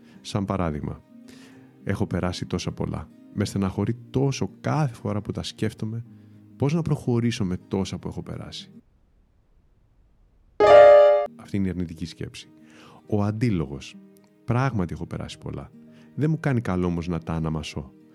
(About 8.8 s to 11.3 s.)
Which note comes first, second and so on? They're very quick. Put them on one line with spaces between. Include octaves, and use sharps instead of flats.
G#4 D#5 D5 F5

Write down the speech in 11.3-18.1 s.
Αυτή είναι η αρνητική σκέψη. Ο αντίλογος Πράγματι έχω περάσει πολλά. Δεν μου κάνει καλό όμως να τα αναμασώ.